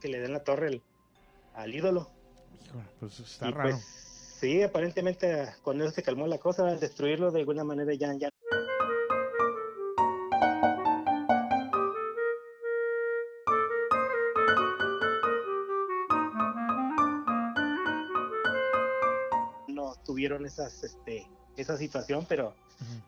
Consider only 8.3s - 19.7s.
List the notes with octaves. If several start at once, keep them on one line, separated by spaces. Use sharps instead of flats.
A#4
F#6
C5
D#6
A#4
C5 D#6
A#4
D6
A4
G4
F#4 A#5
G5
D#4 F#5
F#5
F#4
D#4 A5
D4 G5
A#3 F#5
C4 G5
G4 D#6
A4
A#4
A#4
A4 D6
A#4
C5 D#6
C5
A#4
A4 D#6
F#6
F#4 D#6
G4 F#6
A4 F#6
A#4 D#6
G4
G4
F#4
D#4 D#6
A3
D#6
A#3
D#6
C4
D#4
D4 D6
A#3 D#6
D4 F#6
F#4
D#4 F#6
F#4
D#6
A4
F#6
C5
D#6
D6
A#5